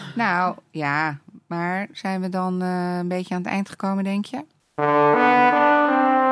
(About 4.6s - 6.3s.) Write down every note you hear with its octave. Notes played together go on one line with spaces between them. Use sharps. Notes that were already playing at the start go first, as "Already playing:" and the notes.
D3
B3
D4
C4